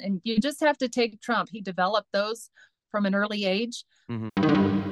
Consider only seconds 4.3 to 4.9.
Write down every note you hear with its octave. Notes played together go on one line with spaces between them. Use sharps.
G2
D#3
D3
G2